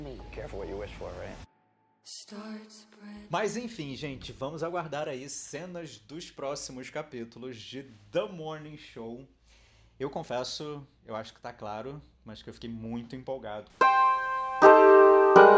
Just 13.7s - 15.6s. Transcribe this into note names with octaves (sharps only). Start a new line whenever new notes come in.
C5 G5
D#4 G4 A4 C5
G3 G#3 A#4 F#5